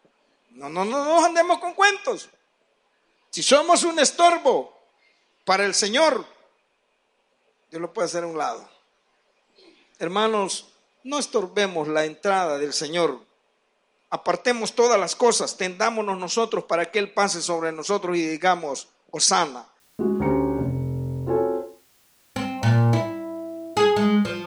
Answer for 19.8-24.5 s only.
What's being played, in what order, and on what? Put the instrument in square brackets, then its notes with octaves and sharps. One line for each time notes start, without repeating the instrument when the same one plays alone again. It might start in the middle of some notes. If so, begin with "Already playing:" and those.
[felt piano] G#3 F#4 G#4
D2 C#4 G4 A#5 C#7
F1
C4 F4 F#4 A4 C#5 G#5
[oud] C4
A#2
E4
G#4
G#3
F3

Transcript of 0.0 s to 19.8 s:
No, no, no nos andemos con cuentos. Si somos un estorbo para el Señor, Dios lo puede hacer a un lado. Hermanos, no estorbemos la entrada del Señor. Apartemos todas las cosas, tendámonos nosotros para que Él pase sobre nosotros y digamos, Osana